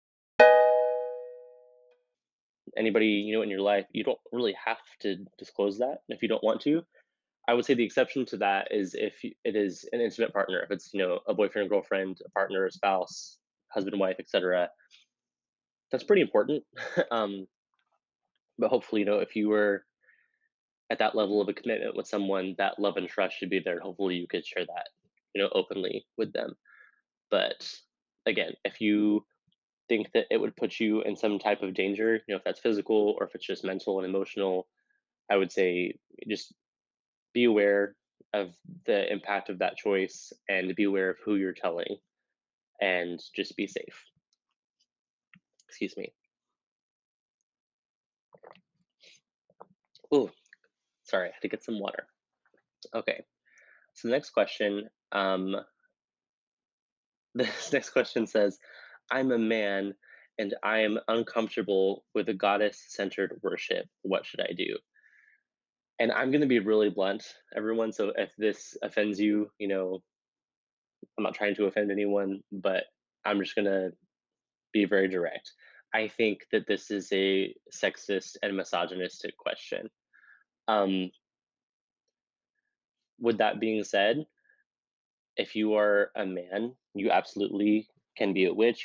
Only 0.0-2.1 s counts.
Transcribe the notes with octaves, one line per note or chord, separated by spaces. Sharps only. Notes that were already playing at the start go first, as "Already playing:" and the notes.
B4 D#5 G#5